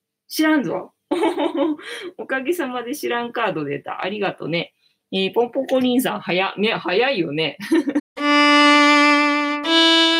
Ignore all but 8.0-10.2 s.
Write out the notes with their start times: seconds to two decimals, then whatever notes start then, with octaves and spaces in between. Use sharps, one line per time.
8.21 D4
9.67 E4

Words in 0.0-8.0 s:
知らんぞ。おかげさまで知らんカード出た。ありがとね。えー、ポンポコリンさん、早、ね、早いよね。